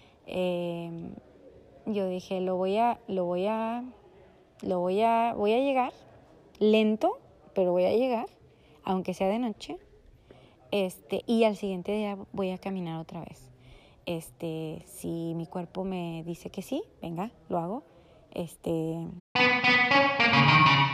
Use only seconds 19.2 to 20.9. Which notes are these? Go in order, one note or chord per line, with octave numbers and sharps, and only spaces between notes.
B3
B3
C#4
A#3
C#3
D#3
C#3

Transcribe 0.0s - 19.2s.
eh, yo dije, lo voy a, lo voy a, lo voy a, voy a llegar lento, pero voy a llegar, aunque sea de noche. Este, y al siguiente día voy a caminar otra vez. Este, si mi cuerpo me dice que sí, venga, lo hago. Este,